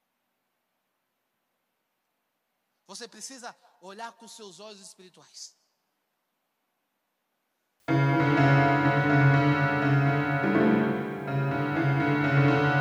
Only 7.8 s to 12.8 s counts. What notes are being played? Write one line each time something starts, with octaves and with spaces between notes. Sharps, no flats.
C#3 E3
E3
D3
C#3
D3
D3
C#3
D3
D3
C#3
D3
E3 G3
F3 A3
E3 G3
C#3
D3
C#3 E3
D3
C#3
D3
D3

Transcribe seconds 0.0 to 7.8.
Você precisa olhar com seus olhos espirituais.